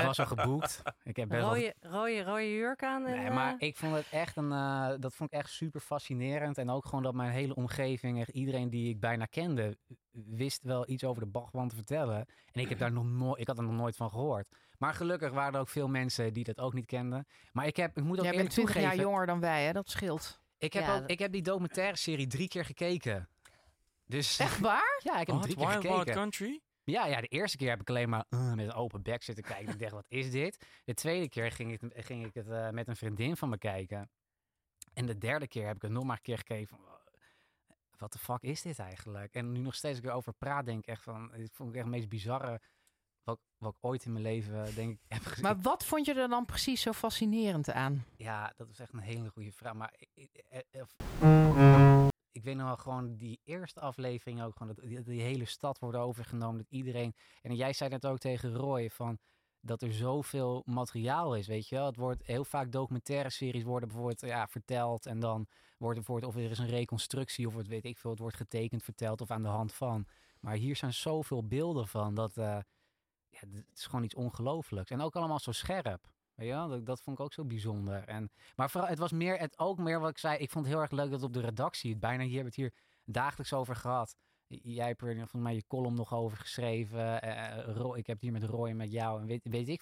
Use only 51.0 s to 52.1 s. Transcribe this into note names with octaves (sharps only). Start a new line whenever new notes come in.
D#3
C#3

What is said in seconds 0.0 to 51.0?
was al geboekt. Ik heb best Rode, rode, rode jurk aan. En, Nee, eh, maar ik vond het echt een, eh, dat vond ik echt super fascinerend. En ook gewoon dat mijn hele omgeving, echt iedereen die ik bijna kende, wist wel iets over de Bachman te vertellen. En ik heb daar nog nooit, ik had er nog nooit van gehoord. Maar gelukkig waren er ook veel mensen die dat ook niet kenden. Maar ik heb, ik moet ook Jij eerlijk bent 20 toegeven, jaar jonger dan wij, hè? Dat scheelt. Ik heb, Ja, ook, dat- ik heb die documentaire serie drie keer gekeken. Dus Echt waar? ja, ik heb drie keer Wild Wild gekeken. Country? Ja, ja, de eerste keer heb ik alleen maar eh, met een open bek zitten kijken. Ik dacht, wat is dit? De tweede keer ging ik, ging ik het eh, met een vriendin van me kijken. En de derde keer heb ik het nog maar een keer gekeken van... Wat de fuck is dit eigenlijk? En nu nog steeds ik erover praat, denk ik echt van... Dit vond ik echt het meest bizarre wat, wat ik ooit in mijn leven denk ik, heb gezien. Maar wat vond je er dan precies zo fascinerend aan? Ja, dat is echt een hele goede vraag. Maar ik, ik, eh,